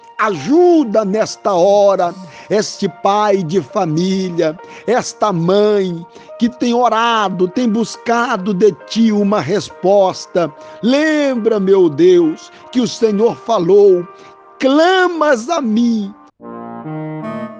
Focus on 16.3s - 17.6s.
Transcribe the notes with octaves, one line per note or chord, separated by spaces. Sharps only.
A#1 A#2
D#3
A#2 A3 D#5